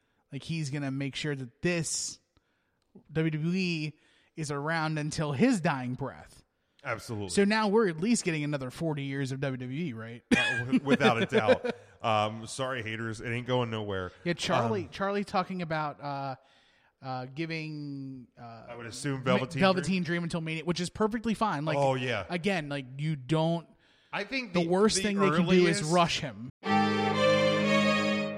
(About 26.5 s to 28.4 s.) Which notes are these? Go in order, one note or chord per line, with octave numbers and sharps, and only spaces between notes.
G#2 D#3 G4 A4
C5 D5
C#5 D#5